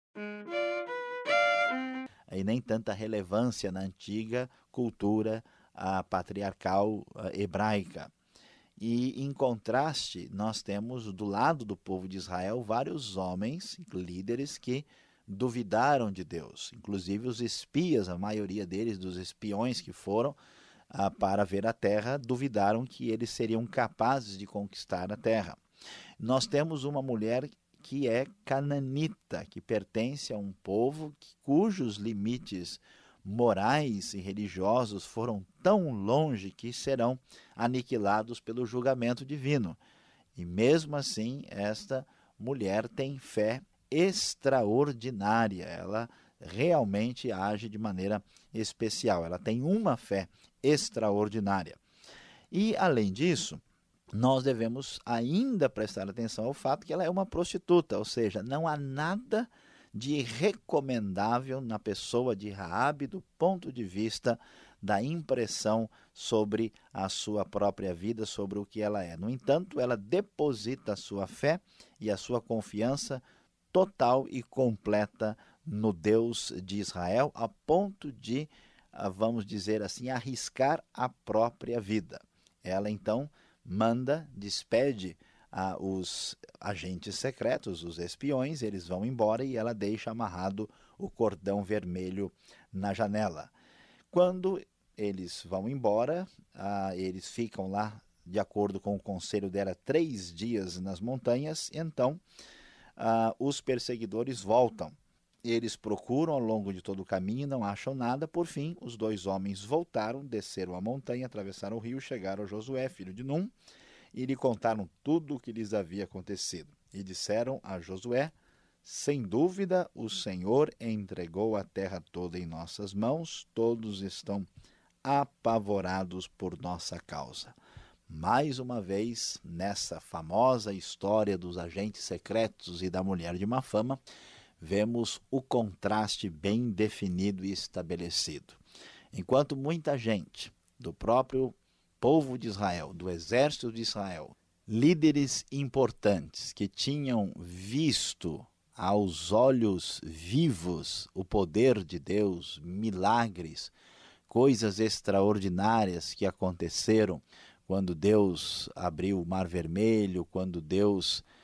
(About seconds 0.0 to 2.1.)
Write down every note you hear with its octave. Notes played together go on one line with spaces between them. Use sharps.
G#3
F4 D5
B4
D5 F5
C4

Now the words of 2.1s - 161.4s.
e nem tanta relevância na antiga cultura uh, patriarcal hebraica. E em contraste, nós temos do lado do povo de Israel vários homens, líderes que duvidaram de Deus, inclusive os espias, a maioria deles, dos espiões que foram ah, para ver a terra, duvidaram que eles seriam capazes de conquistar a terra. Nós temos uma mulher que é cananita, que pertence a um povo que, cujos limites morais e religiosos foram tão longe que serão aniquilados pelo julgamento divino. E mesmo assim, esta mulher tem fé extraordinária, ela realmente age de maneira especial, ela tem uma fé extraordinária. E, além disso, nós devemos ainda prestar atenção ao fato que ela é uma prostituta, ou seja, não há nada de recomendável na pessoa de Raabe do ponto de vista da impressão sobre a sua própria vida, sobre o que ela é. No entanto, ela deposita a sua fé e a sua confiança total e completa no Deus de Israel, a ponto de, ah, vamos dizer assim, arriscar a própria vida. Ela então manda, despede ah, os agentes secretos, os espiões, eles vão embora e ela deixa amarrado o cordão vermelho na janela. Quando eles vão embora, ah, eles ficam lá, de acordo com o conselho dela, três dias nas montanhas, então ah, os perseguidores voltam. Eles procuram ao longo de todo o caminho, não acham nada. Por fim, os dois homens voltaram, desceram a montanha, atravessaram o rio, chegaram a Josué, filho de Num, e lhe contaram tudo o que lhes havia acontecido. E disseram a Josué: Sem dúvida, o Senhor entregou a terra toda em nossas mãos, todos estão apavorados por nossa causa. Mais uma vez, nessa famosa história dos agentes secretos e da mulher de má fama, vemos o contraste bem definido e estabelecido. Enquanto muita gente do próprio povo de Israel, do exército de Israel, líderes importantes que tinham visto aos olhos vivos o poder de Deus, milagres, coisas extraordinárias que aconteceram quando Deus abriu o Mar Vermelho, quando Deus